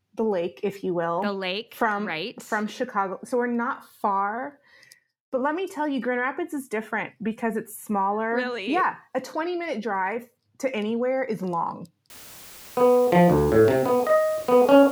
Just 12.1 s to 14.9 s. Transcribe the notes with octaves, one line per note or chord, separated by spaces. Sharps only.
B3
F3
D2
A2
C3
B3
D#5
B3
C#4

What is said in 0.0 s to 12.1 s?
the lake, if you will. The lake, from right from Chicago. So we're not far. But let me tell you, Grand Rapids is different because it's smaller. Really? Yeah, a 20 minute drive to anywhere is long.